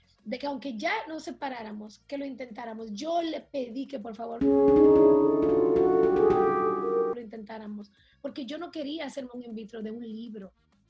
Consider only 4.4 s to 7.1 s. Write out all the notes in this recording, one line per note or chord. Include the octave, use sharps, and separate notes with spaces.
C#4 G#4
D4
D#4
D4
E4
A4
F4
F#4
F#4
G4
G#4
G4
A#4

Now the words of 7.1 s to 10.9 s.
lo intentáramos, porque yo no quería hacerme un in vitro de un libro.